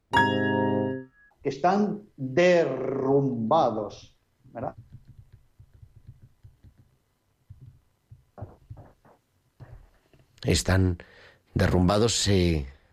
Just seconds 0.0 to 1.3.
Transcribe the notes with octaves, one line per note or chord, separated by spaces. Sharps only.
G#2 C3 A#5 G#6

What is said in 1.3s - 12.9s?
Que están derrumbados. ¿verdad? Están derrumbados, se